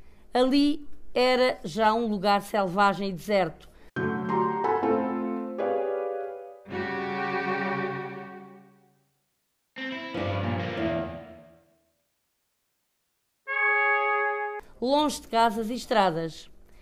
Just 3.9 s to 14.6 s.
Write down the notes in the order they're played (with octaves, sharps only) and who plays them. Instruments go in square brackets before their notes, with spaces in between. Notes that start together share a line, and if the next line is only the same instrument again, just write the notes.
[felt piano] D3 F#3 A3 G6
F#4 G4 A#5 C6
A4 F#5 G#5 B5
A3 C4 F4 A4
G4 G#4 B4 C#5 D5 F5
[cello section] C#3 G3 F#4 G4
[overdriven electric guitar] C4
E4
[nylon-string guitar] G2 F3 [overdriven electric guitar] C#4 D5
[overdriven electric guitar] A#2
D3 A#3
[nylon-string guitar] E2
[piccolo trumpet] G#4 [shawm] C#5